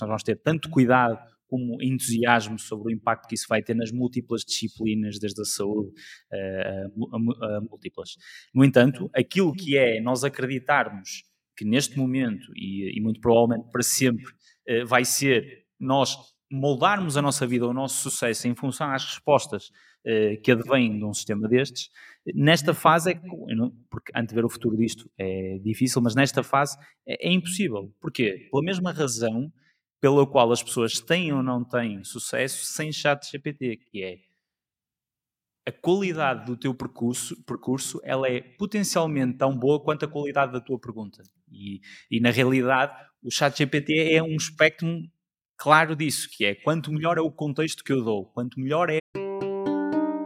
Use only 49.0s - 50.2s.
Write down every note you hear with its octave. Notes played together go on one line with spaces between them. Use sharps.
G3
G3
D4
D#4